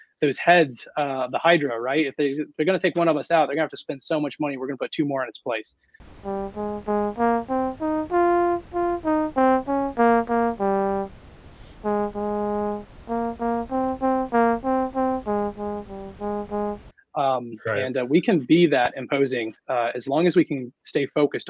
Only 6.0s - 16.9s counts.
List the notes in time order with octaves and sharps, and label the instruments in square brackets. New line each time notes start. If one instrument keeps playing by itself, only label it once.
[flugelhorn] G3
G#3
G#3
A#3
C4
D#4
F4
F4
D#4
C4
C#4
A#3
A#3
G3
G#3
G#3
A#3
A#3
C4
C4
A#3
C4
C4
G#3
G#3
G3
G#3
G#3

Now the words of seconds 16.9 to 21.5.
Um, right. And uh, we can be that imposing uh, as long as we can stay focused